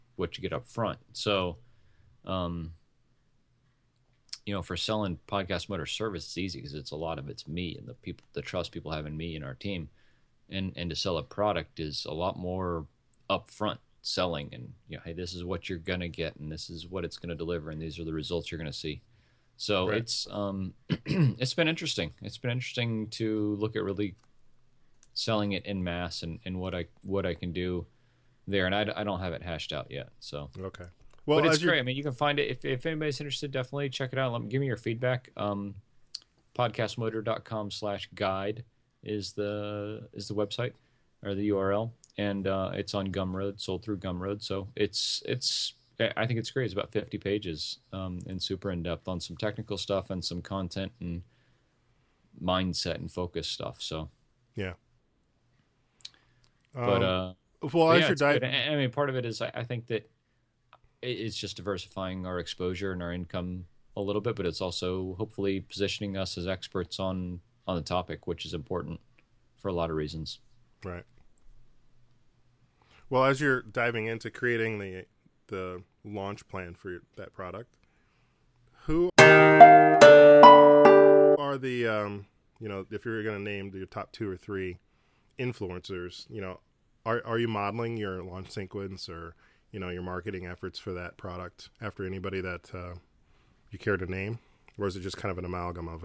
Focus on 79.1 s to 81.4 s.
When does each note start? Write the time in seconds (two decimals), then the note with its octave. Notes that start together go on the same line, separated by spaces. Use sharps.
79.18 D#3 G4
79.60 F5
80.01 D3 D5
80.43 B5
80.85 G4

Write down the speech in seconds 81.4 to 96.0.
are the um, you know if you're going to name your top two or three influencers, you know, are are you modeling your launch sequence or you know your marketing efforts for that product after anybody that uh, you care to name, or is it just kind of an amalgam of